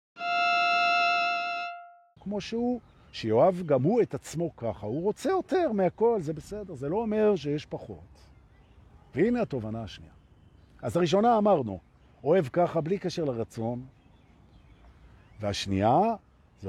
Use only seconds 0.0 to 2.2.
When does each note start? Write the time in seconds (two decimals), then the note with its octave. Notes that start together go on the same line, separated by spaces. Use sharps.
0.22 F5 E6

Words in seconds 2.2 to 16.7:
כמו שהוא, שיואב גם הוא את עצמו ככה, הוא רוצה יותר מהכל, זה בסדר, זה לא אומר שיש פחות. והנה התובנה השנייה. אז הראשונה אמרנו, אוהב ככה בלי קשר לרצון, והשנייה, זה